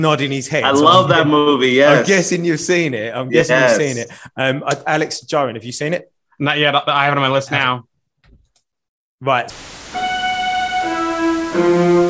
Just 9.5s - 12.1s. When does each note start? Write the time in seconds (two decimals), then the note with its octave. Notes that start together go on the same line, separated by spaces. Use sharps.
9.94 F#5
10.85 E4
11.51 F3